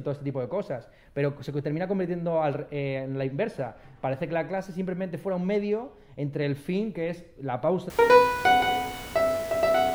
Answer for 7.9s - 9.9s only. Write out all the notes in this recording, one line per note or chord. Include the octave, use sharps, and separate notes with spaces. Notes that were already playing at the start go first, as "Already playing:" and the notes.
A#4
B4
F#5
F#5
E5
E5
E5
F#5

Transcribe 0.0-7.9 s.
todo este tipo de cosas. Pero se termina convirtiendo eh, en la inversa. Parece que la clase simplemente fuera un medio entre el fin, que es la pausa